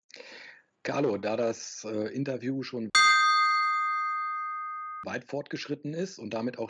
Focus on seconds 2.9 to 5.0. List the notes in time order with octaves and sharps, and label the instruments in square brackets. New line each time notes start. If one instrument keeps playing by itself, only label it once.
[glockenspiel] D#6 G6 C7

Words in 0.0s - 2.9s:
Carlo, da das äh, Interview schon